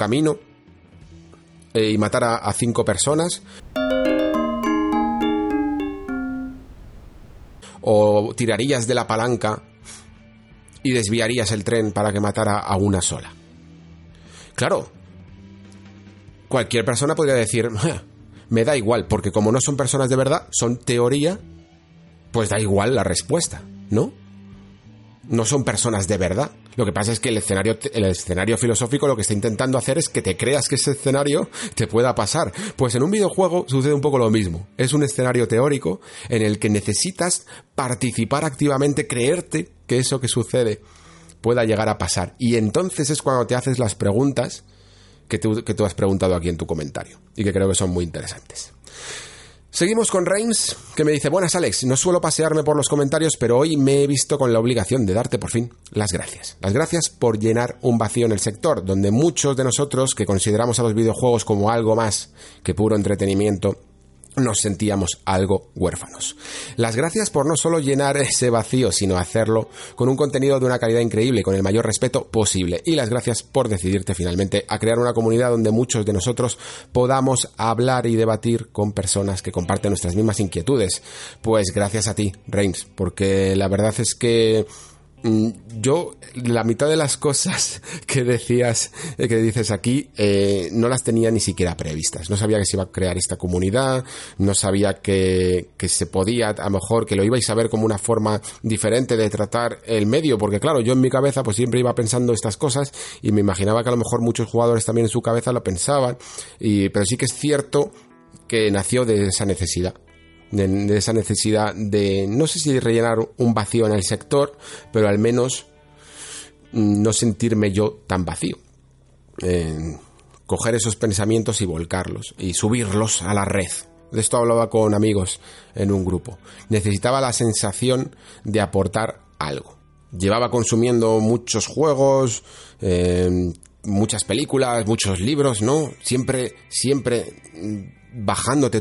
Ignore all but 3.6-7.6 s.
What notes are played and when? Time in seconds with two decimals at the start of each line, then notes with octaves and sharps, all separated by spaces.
3.76 C4 D#5
3.90 C5
4.05 D#4 G4 D5
4.19 D#5
4.34 A#3 C6
4.63 D#4 G#4 C6
4.92 A#3 G#5
5.21 D#4 G#4
5.50 D4
5.80 G4
6.09 C4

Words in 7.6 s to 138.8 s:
¿O tirarías de la palanca y desviarías el tren para que matara a una sola? Claro, cualquier persona podría decir, me da igual, porque como no son personas de verdad, son teoría, pues da igual la respuesta, ¿no? No son personas de verdad. Lo que pasa es que el escenario, el escenario filosófico lo que está intentando hacer es que te creas que ese escenario te pueda pasar. Pues en un videojuego sucede un poco lo mismo. Es un escenario teórico en el que necesitas participar activamente, creerte que eso que sucede pueda llegar a pasar. Y entonces es cuando te haces las preguntas que tú, que tú has preguntado aquí en tu comentario. Y que creo que son muy interesantes. Seguimos con Reims, que me dice, buenas Alex, no suelo pasearme por los comentarios, pero hoy me he visto con la obligación de darte por fin las gracias. Las gracias por llenar un vacío en el sector, donde muchos de nosotros que consideramos a los videojuegos como algo más que puro entretenimiento, nos sentíamos algo huérfanos. Las gracias por no solo llenar ese vacío, sino hacerlo con un contenido de una calidad increíble, con el mayor respeto posible. Y las gracias por decidirte finalmente a crear una comunidad donde muchos de nosotros podamos hablar y debatir con personas que comparten nuestras mismas inquietudes. Pues gracias a ti, Reigns, porque la verdad es que yo la mitad de las cosas que decías, eh, que dices aquí, eh, no las tenía ni siquiera previstas. No sabía que se iba a crear esta comunidad, no sabía que, que se podía, a lo mejor que lo ibais a ver como una forma diferente de tratar el medio, porque claro, yo en mi cabeza pues siempre iba pensando estas cosas y me imaginaba que a lo mejor muchos jugadores también en su cabeza lo pensaban, y, pero sí que es cierto que nació de esa necesidad de, esa necesidad de, no sé si rellenar un vacío en el sector, pero al menos mm, no sentirme yo tan vacío. coger esos pensamientos y volcarlos y subirlos a la red. De esto hablaba con amigos en un grupo. Necesitaba la sensación de aportar algo. Llevaba consumiendo muchos juegos, em, muchas películas, muchos libros, ¿no? Siempre, siempre mm, bajándote